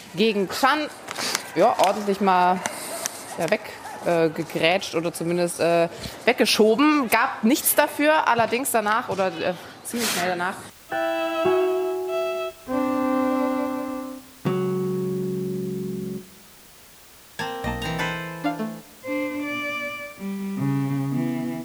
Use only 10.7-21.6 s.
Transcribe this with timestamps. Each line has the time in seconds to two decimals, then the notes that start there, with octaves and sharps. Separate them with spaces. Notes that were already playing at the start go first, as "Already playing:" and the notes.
10.91 E4 E5 G5 F#6 A6
11.45 F#4 G#5
12.10 E5
12.69 C4 D4
14.46 C#2 F#3
17.39 A#3 C4 A5 G#6
17.64 B1 A#3 D#5 A5
17.82 E3 C4 A#5
17.99 A4 B4 C5
18.44 D4 F5
18.59 A3
19.05 D4 C5
19.42 D5
20.18 G3
20.57 C#3
21.10 E3 B3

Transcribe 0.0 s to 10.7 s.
gegen Chan. Ja, ordentlich mal ja, weg äh, gegrätscht oder zumindest äh, weggeschoben. Gab nichts dafür, allerdings danach oder äh, ziemlich schnell danach